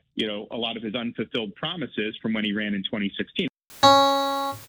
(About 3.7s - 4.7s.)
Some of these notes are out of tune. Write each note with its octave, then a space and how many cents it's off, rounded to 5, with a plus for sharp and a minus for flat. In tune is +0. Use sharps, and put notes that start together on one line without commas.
C#4 -5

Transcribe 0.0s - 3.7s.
you know, a lot of his unfulfilled promises from when he ran in 2016.